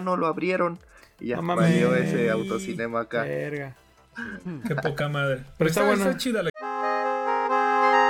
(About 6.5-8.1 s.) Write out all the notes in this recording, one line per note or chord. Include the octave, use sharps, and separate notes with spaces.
D#5
C4 G#4 C5
D#5
C5
A#4
C4 G#4 C5
C6
A#5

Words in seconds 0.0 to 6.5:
no lo abrieron. Y ya No ese autocinema acá. Verga. Qué poca madre. Pero, está, está chida la